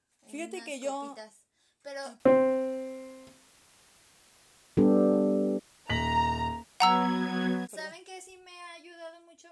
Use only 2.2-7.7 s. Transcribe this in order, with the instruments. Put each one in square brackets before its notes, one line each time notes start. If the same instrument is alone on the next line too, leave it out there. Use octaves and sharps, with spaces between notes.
[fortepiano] C4
[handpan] G3 B3 D4 G4 A4
[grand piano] D#1 B6 F#7 [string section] A#5
[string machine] F#3 B3 G#6 [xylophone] F#5 A#5 E6